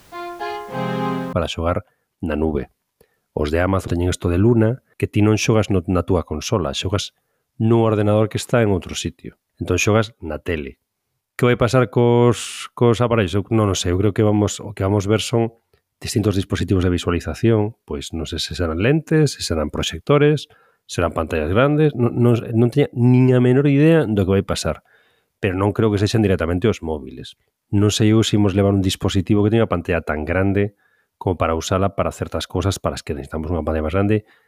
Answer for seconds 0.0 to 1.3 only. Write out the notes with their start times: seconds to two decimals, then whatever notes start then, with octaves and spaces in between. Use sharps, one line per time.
0.12 F4
0.41 F4 G#4
0.70 C3 F3 G#3 C4 G#4 C5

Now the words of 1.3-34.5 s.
para xogar na nube. Os de Amazon teñen isto de Luna, que ti non xogas no, na túa consola, xogas nun ordenador que está en outro sitio. Entón xogas na tele. Que vai pasar cos, cos aparellos? Eu non, non sei, eu creo que vamos, o que vamos ver son distintos dispositivos de visualización, pois non sei se serán lentes, se serán proxectores, serán pantallas grandes, non, non, non teña nin a menor idea do que vai pasar pero non creo que sexan directamente os móviles. Non sei eu se imos levar un dispositivo que teña unha pantalla tan grande como para usala para certas cosas para as que necesitamos unha pantalla máis grande.